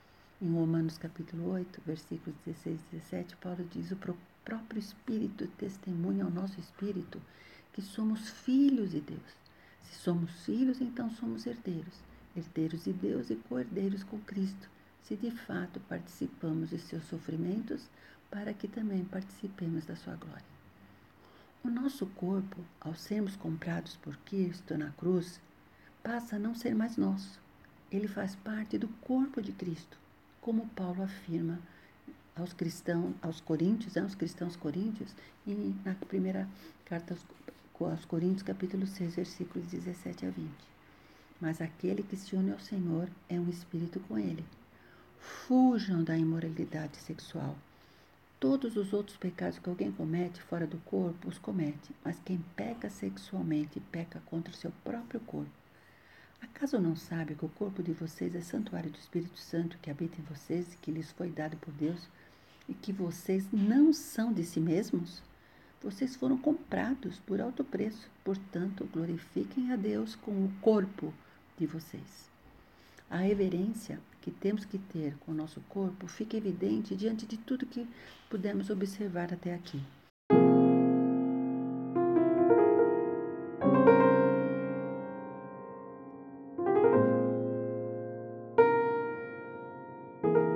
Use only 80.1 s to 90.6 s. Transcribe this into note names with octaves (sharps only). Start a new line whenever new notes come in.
C3 F3 A#3 G#4
F4
E4
F4
A#4
G#4
A#4
C#3 G3 C4 C#5
C5
A#4
C5
F4
G4
G#4
A#4
A#2 G#3 C4 C5
A#4
E3 A#3 G#4
A#4